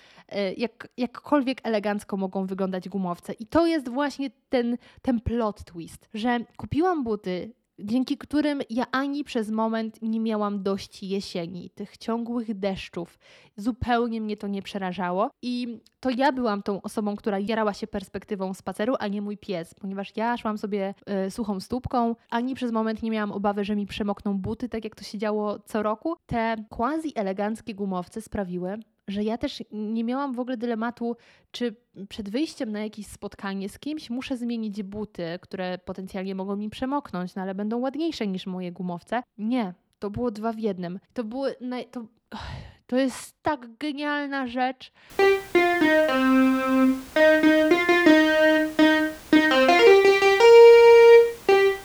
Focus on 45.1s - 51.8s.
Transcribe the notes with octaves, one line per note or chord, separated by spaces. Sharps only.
G4
F4
D#4
C4
D#4
D#4
F4
F4
D#4
D#4
D#4
C4
F4
A#4
G4
G4
G4
A#4
G4